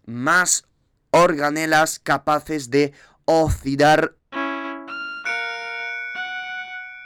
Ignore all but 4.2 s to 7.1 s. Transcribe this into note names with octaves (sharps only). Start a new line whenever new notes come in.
C#4 E4
F6
A#4 F5 F#6 C#7 D7
F#5